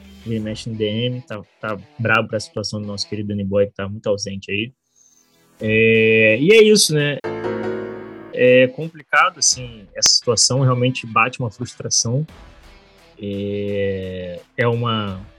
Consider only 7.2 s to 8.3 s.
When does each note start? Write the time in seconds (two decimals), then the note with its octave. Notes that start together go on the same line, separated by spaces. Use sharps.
7.24 A1 F4 A4
7.44 A2 A3 C4 F#4 A#4
7.63 F#4 A#4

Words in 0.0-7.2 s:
Ele mexe no DM, tá, tá brabo para a situação do nosso querido Danny Boy, que tá muito ausente aí. É, e é isso, né?